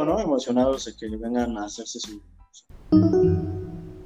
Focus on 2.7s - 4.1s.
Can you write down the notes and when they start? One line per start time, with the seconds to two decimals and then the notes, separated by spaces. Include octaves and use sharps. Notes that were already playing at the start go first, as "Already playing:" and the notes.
2.92 G#2 F#3 D#4
3.03 E4
3.13 F#4
3.23 F#2 E3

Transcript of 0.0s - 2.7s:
¿no? Emocionados de que vengan a hacerse su, su